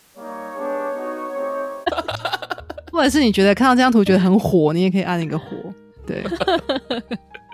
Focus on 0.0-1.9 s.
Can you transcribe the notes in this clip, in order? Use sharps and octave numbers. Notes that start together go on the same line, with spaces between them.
G3 A#3 D#4 C#5
G#3 B3 D4 G4
B3 D#4 F#4
A3 C4 D#4 G4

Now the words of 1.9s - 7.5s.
或者是你觉得看到这张图觉得很火，你也可以按一个火。对。